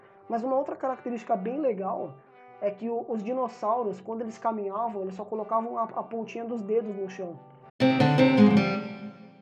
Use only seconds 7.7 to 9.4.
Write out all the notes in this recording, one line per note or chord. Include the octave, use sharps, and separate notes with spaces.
C3 C4
D#3
D3 D4
D#2 C3 C4
G#2 G#3
D3 F3
G3